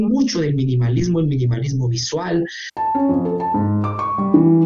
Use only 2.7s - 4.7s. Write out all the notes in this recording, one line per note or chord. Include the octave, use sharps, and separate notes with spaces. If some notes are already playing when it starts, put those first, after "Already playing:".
A5
C#4
F2
A4
A5
G#2
D6
C#6
G3
E3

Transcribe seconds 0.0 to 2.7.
mucho del minimalismo, el minimalismo visual.